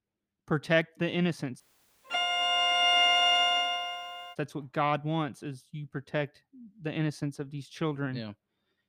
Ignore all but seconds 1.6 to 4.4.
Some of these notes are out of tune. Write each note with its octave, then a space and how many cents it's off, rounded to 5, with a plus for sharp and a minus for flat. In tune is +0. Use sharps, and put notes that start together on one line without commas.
C5 +0 F5 +20